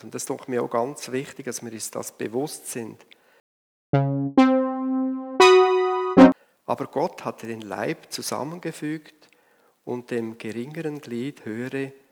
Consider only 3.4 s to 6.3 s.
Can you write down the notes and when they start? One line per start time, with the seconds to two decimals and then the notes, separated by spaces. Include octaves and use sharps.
3.93 C#3
4.37 C4
5.40 F#4 B5 D#6
6.17 F#3 C4 C#4 D#4